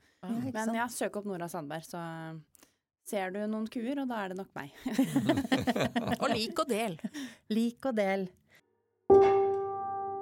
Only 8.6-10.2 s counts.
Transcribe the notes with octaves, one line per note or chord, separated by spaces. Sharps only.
G4